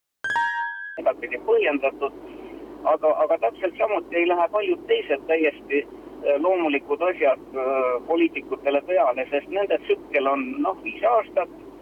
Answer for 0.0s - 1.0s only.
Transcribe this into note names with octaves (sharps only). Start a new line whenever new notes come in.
G6
G#6
A#5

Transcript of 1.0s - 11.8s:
igatpidi põhjendatud. aga, aga täpselt samuti ei lähe paljud teised täiesti loomulikud asjad poliitikutele peale, sest nende tsükkel on noh, viis aastat